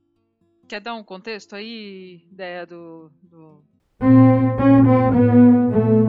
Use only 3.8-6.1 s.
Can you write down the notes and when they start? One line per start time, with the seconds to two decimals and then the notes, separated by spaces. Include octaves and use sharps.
4.01 A#2 C4
4.58 A#2 C#4
4.86 C4
5.14 A2 B3
5.70 A#2 A3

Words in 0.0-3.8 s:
Quer dar um contexto aí, ideia do, do